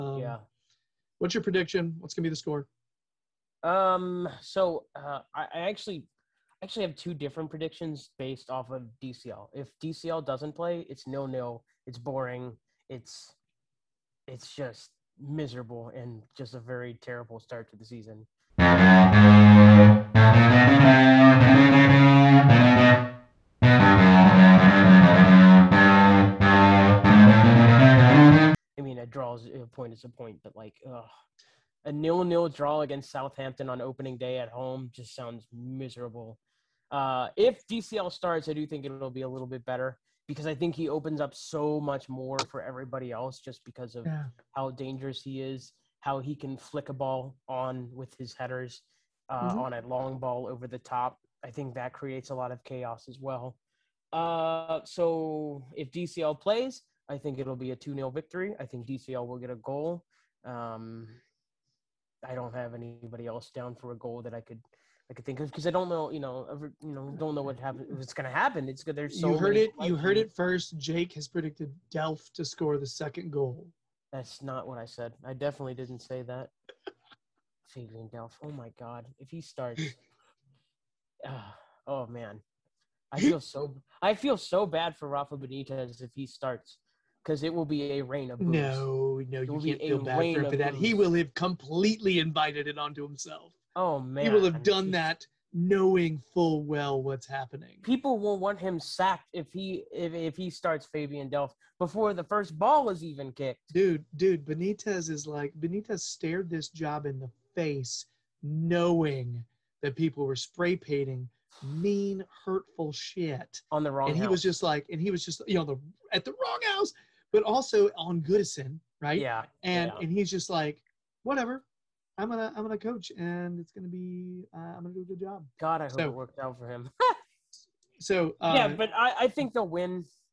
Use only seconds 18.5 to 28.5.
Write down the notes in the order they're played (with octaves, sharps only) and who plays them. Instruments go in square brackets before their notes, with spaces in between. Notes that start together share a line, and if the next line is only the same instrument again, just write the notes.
[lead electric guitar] F2
F#2
G#2
A2
A#2
B2
C#3
C#3
C3
B2
C3
C#3
C#3
C#3
A#2
B2
B2
B2
G2
F#2
G2
F#2
F#2
G2
F#2
F2
F#2
F#2
G2
G2
G2
G#2
A2
A#2
A#2
A#2
C3
B2
C#3
D3
D#3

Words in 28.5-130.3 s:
I mean, a draw is a point is a point, but like ugh, a nil nil draw against Southampton on opening day at home just sounds miserable. Uh, if DCL starts, I do think it'll be a little bit better because I think he opens up so much more for everybody else just because of Yeah. how dangerous he is, how he can flick a ball on with his headers uh, Mhm. on a long ball over the top. I think that creates a lot of chaos as well. Uh, so if DCL plays, I think it'll be a 2 0 victory. I think DCL will get a goal. Um, I don't have anybody else down for a goal that I could. I could think of because I don't know, you know, ever, you know, don't know what happen. If it's gonna happen, it's good. There's so you heard it. You heard it first. Jake has predicted Delph to score the second goal. That's not what I said. I definitely didn't say that. Fabian Delph. Oh my God. If he starts. Ah, oh man. I feel so I feel so bad for Rafa Benitez if he starts. Because it will be a rain of boos. No, no, you can't feel bad for for that. He will have completely invited it onto himself. Oh man. he will have done that knowing full well what's happening. People will want him sacked if he if, if he starts Fabian Delph before the first ball is even kicked. Dude, dude, Benitez is like Benitez stared this job in the face, knowing that people were spray painting mean, hurtful shit. On the wrong house. and he house. was just like, and he was just, you know, the at the wrong house, but also on Goodison, right? Yeah. And yeah. and he's just like, whatever, I'm gonna I'm gonna coach, and it's gonna be uh, I'm gonna do a good job. God, I hope so- it worked out for him. So uh, yeah, but I, I think they'll win